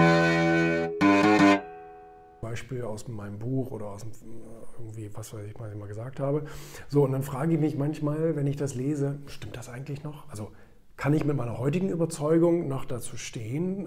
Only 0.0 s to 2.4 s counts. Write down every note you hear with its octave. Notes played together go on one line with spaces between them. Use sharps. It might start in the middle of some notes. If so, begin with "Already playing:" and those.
Already playing: E2
G2
G#2
G2